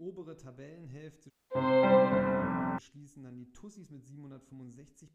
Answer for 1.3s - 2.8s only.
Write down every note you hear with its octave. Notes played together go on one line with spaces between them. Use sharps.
C3 C5
G3
G1
F2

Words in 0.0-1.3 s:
obere Tabellenhälfte